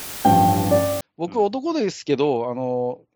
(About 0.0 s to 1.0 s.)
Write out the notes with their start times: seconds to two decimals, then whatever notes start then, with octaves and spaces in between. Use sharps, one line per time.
0.25 A1 G2 F3 G5
0.71 D5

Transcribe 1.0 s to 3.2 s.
僕、うん男ですけど、あの、